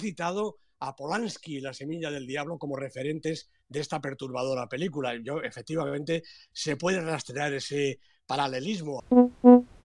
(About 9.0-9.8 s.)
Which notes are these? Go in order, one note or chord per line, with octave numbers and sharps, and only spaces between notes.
B3
B3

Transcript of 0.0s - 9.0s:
citado a Polanski y La semilla del diablo como referentes de esta perturbadora película. Yo, efectivamente, se puede rastrear ese paralelismo.